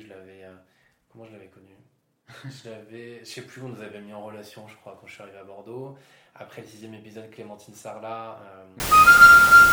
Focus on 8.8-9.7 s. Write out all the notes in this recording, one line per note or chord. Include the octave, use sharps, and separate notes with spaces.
D#6
F6
F6
F6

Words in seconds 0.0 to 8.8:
Je l'avais. Comment je l'avais connu je l'avais, je sais plus, on nous avait mis en relation, je crois, quand je suis arrivé à Bordeaux. Après le sixième épisode, Clémentine Sarlat,